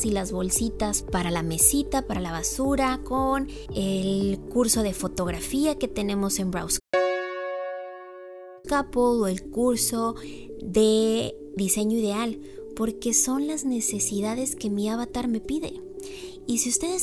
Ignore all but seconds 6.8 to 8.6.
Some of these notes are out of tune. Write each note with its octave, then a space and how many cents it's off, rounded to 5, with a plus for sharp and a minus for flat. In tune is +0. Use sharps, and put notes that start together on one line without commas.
F#4 -25 C#5 +0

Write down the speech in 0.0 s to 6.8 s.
y las bolsitas para la mesita, para la basura, con el curso de fotografía que tenemos en Browse